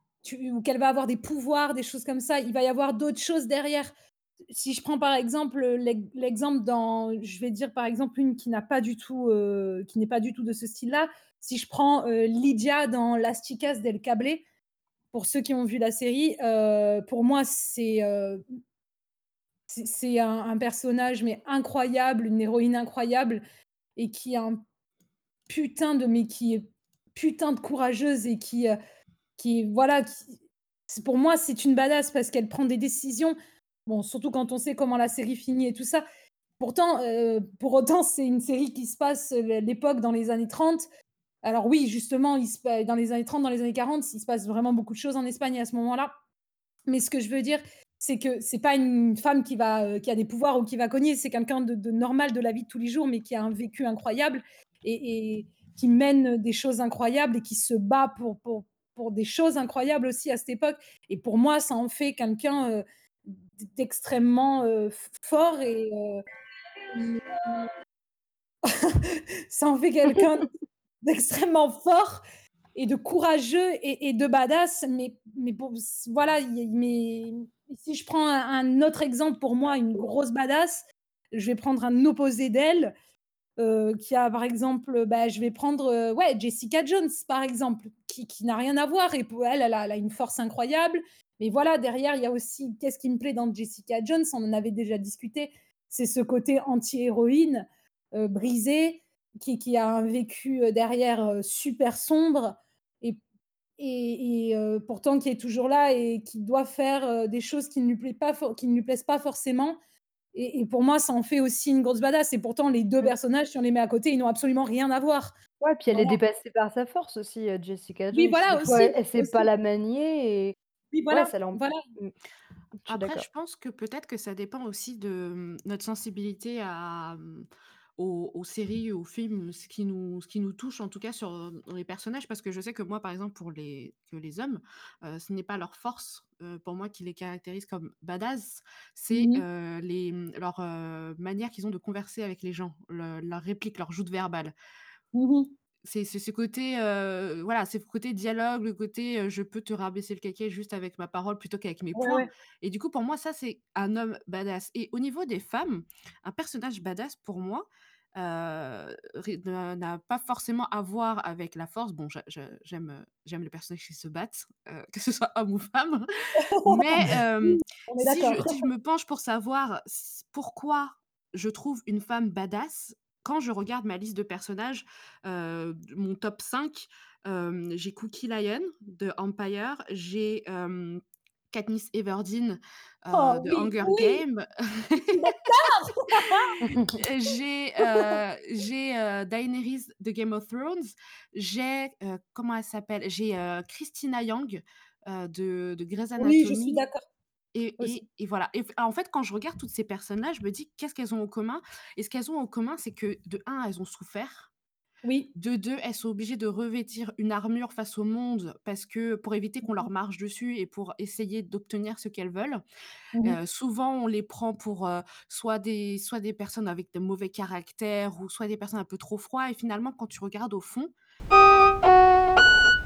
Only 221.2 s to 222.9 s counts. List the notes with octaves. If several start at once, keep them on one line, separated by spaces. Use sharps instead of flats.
G4 D#6
F#4
F#6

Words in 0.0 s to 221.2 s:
ou qu'elle va avoir des pouvoirs, des choses comme ça. Il va y avoir d'autres choses derrière si je prends par exemple l'exemple dans, je vais dire par exemple une qui n'a pas du tout, euh, qui n'est pas du tout de ce style-là. Si je prends euh, Lydia dans Las Chicas del Cable, pour ceux qui ont vu la série, euh, pour moi c'est c'est un, personnage mais incroyable, une héroïne incroyable et qui a un putain de mais qui est putain de courageuse et qui qui voilà, pour moi c'est une badass parce qu'elle prend des décisions Bon, surtout quand on sait comment la série finit et tout ça. Pourtant, euh, pour autant, c'est une série qui se passe euh, l'époque dans les années 30. Alors oui, justement, dans les années 30, dans les années 40, il se passe vraiment beaucoup de choses en Espagne à ce moment-là. Mais ce que je veux dire, c'est que c'est pas une femme qui euh, a des pouvoirs ou qui va cogner, c'est quelqu'un de, normal de la vie de tous les jours, mais qui a un vécu incroyable et, qui mène des choses incroyables et qui se bat pour des choses incroyables aussi à cette époque. Et pour moi, ça en fait quelqu'un d'extrêmement euh, fort et euh, ça en fait quelqu'un d'extrêmement fort et de courageux et, de badass. Mais, mais voilà, mais si je prends un, autre exemple pour moi, une grosse badass, je vais prendre un opposé d'elle. Euh, qui a par exemple, bah, je vais prendre ouais, Jessica Jones par exemple, qui, qui n'a rien à voir et elle, elle a, une force incroyable, mais voilà, derrière, il y a aussi, qu'est-ce qui me plaît dans Jessica Jones? On en avait déjà discuté, c'est ce côté anti-héroïne, euh, brisé, qui, qui, a un vécu euh, derrière euh, super sombre, et, et, pourtant qui est toujours là et qui doit faire des choses qui ne lui, pas qui ne lui plaisent pas forcément. Et, pour moi, ça en fait aussi une grosse badass. Et pourtant, les deux personnages, si on les met à côté, ils n'ont absolument rien à voir. Ouais, puis elle est dépassée par sa force aussi, Jessica Jones. Oui, voilà, aussi. elle ne sait pas la manier et oui, voilà, voilà. Mmh. Après, je pense que peut-être que ça dépend aussi de mmh, notre sensibilité à, mmh, aux, séries, aux films, ce qui nous, ce qui nous touche en tout cas sur les personnages, parce que je sais que moi, par exemple, pour les, que les hommes, ce n'est pas leur force, pour moi, qui les caractérise comme badass, c'est les, leur manière qu'ils ont de converser avec les gens, leur réplique, leur joute verbale. C'est ce côté, voilà, c'est le côté dialogue, le côté, je peux te rabaisser le caquet juste avec ma parole plutôt qu'avec mes poings et du coup, pour moi, ça, c'est un homme badass. Et au niveau des femmes, un personnage badass pour moi, n'a pas forcément à voir avec la force. Bon, j'aime, j'aime les personnages qui se battent, que ce soit homme ou femme, mais si je me penche pour savoir pourquoi je trouve une femme badass, quand je regarde ma liste de personnages, mon top 5, j'ai Cookie Lion de Empire, j'ai Katniss Everdeen oh de Hunger Games. j'ai j'ai Daenerys de Game of Thrones. J'ai comment elle s'appelle? J'ai Christina Young de, de Grey's Anatomy. Oui, je suis d'accord. Et, voilà. Et en fait, quand je regarde toutes ces personnes-là, je me dis qu'est-ce qu'elles ont en commun? Et ce qu'elles ont en commun, c'est que de un, elles ont souffert. Oui. De deux, elles sont obligées de revêtir une armure face au monde parce que pour éviter qu'on leur marche dessus et pour essayer d'obtenir ce qu'elles veulent. Mmh souvent, on les prend pour, soit des soit des personnes avec de mauvais caractères ou soit des personnes un peu trop froides et finalement, quand tu regardes au fond,